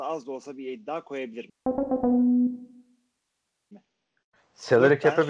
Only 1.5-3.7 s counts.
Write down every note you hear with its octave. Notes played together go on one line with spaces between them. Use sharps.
C4
C#4
C4
B3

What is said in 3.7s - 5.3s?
mi? Salary cap'e